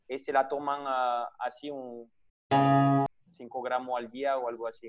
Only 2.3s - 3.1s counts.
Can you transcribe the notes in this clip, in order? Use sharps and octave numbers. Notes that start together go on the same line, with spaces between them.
C#3